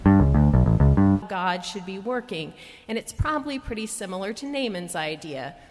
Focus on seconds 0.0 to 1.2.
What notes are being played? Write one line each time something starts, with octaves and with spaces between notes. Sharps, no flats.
G2
C#2
D2
B1
A1
C#2
G2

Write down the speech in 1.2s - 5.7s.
God should be working, and it's probably pretty similar to Naaman's idea.